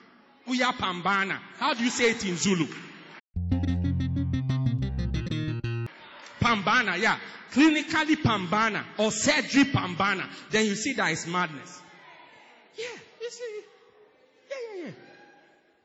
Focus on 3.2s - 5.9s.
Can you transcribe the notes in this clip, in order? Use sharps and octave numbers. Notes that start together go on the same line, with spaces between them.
F2
F2 C4
C#4
F2 C4
C3 C#4
F2 C4
C3 C#4
C3 C4
C3 C4
A#2 A#3
C2 G3
A#2 F3
A#2 D#3
F3
A#2 D#3
A#2
A#2